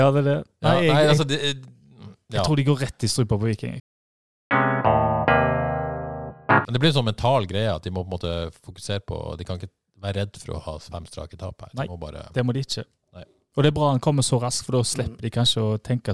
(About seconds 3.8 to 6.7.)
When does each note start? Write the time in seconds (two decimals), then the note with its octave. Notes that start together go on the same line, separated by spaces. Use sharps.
4.51 C3 G#3 B3 C#4
4.85 D#2 A2
5.28 D#2 C3 A#3 B4
6.49 A2 C#3 F3 G#3 A#3